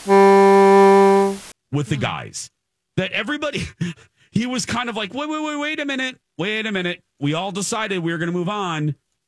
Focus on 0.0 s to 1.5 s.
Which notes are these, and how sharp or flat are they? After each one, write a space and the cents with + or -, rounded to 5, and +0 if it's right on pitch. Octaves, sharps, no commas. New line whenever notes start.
G3 +5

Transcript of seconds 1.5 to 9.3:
with the hmm. guys, that everybody, he was kind of like, wait, wait, wait, wait a minute, wait a minute. We all decided we were going to move on.